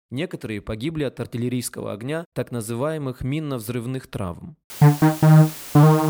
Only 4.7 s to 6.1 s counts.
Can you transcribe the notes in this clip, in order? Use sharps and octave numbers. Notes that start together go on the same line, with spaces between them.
D3
D#3
D#3
D3
D#3